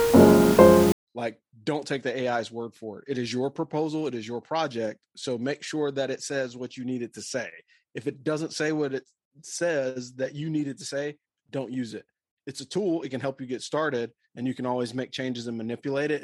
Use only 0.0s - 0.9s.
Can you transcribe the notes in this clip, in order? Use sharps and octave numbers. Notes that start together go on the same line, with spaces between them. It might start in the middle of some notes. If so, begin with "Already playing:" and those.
Already playing: A#4
F#1 F#2 F3 G#3
F#2 F3 G#3 C5